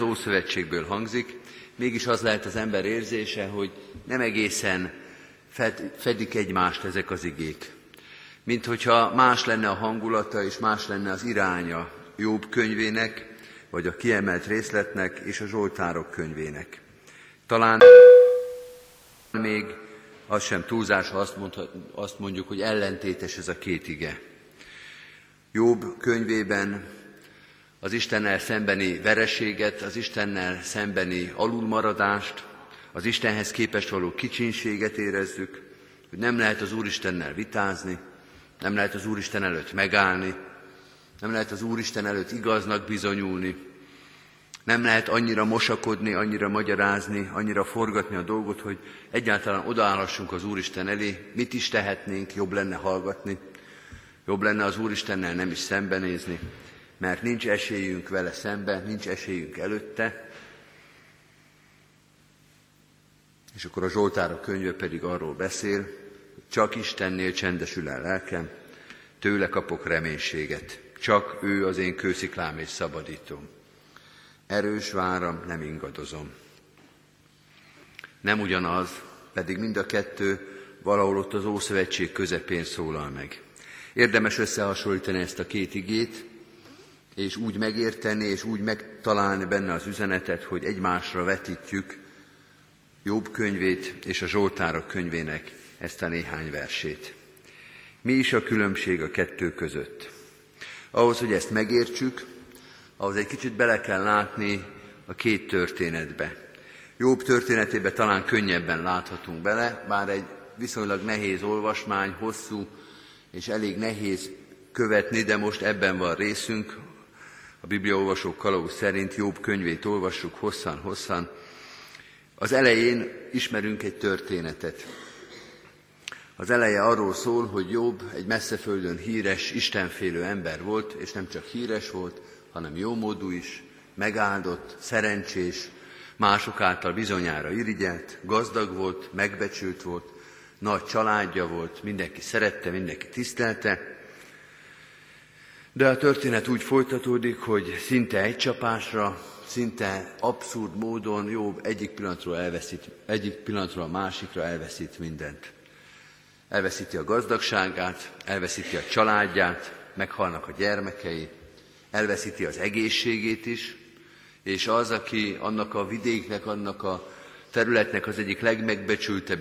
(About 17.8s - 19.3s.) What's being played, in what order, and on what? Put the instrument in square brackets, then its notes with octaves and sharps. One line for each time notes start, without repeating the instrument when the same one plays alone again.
[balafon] B4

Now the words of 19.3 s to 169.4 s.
még az sem túlzás, ha azt, mondhat, azt mondjuk, hogy ellentétes ez a két ige. Jobb könyvében az Istennel szembeni vereséget, az Istennel szembeni alulmaradást, az Istenhez képest való kicsinséget érezzük, hogy nem lehet az Úristennel vitázni, nem lehet az Úristen előtt megállni, nem lehet az Úristen előtt igaznak bizonyulni, nem lehet annyira mosakodni, annyira magyarázni, annyira forgatni a dolgot, hogy egyáltalán odaállassunk az Úristen elé, mit is tehetnénk, jobb lenne hallgatni, jobb lenne az Úristennel nem is szembenézni, mert nincs esélyünk vele szembe, nincs esélyünk előtte. És akkor a Zsoltárok könyve pedig arról beszél, csak Istennél csendesül el lelkem, tőle kapok reménységet. Csak ő az én kősziklám és szabadítom. Erős váram, nem ingadozom. Nem ugyanaz, pedig mind a kettő valahol ott az Ószövetség közepén szólal meg. Érdemes összehasonlítani ezt a két igét, és úgy megérteni, és úgy megtalálni benne az üzenetet, hogy egymásra vetítjük Jobb könyvét és a Zsoltárok könyvének ezt a néhány versét. Mi is a különbség a kettő között? Ahhoz, hogy ezt megértsük, ahhoz egy kicsit bele kell látni a két történetbe. Jobb történetébe talán könnyebben láthatunk bele, bár egy viszonylag nehéz olvasmány, hosszú és elég nehéz követni, de most ebben van részünk. A Bibliaolvasók kalauz szerint Jobb könyvét olvassuk hosszan-hosszan. Az elején ismerünk egy történetet. Az eleje arról szól, hogy Jobb egy messzeföldön híres, istenfélő ember volt, és nem csak híres volt, hanem jómódú is, megáldott, szerencsés, mások által bizonyára irigyelt, gazdag volt, megbecsült volt, nagy családja volt, mindenki szerette, mindenki tisztelte. De a történet úgy folytatódik, hogy szinte egy csapásra, szinte abszurd módon Jobb egyik pillanatról elveszít, egyik pillanatról a másikra elveszít mindent. Elveszíti a gazdagságát, elveszíti a családját, meghalnak a gyermekei, elveszíti az egészségét is, és az, aki annak a vidéknek, annak a területnek az egyik legmegbecsültebb